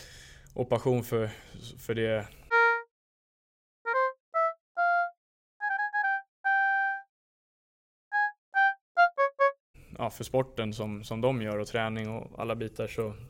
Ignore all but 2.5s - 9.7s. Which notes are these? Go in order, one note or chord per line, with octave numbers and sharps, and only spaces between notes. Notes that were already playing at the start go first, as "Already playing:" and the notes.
Already playing: A#4
A#4
C5
E5
F5
G#5
G5
G#5
G#5
G5
G5
G#5
G5
F5
C#5
C#5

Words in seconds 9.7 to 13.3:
ja, för sporten som, som de gör och träning och alla bitar så,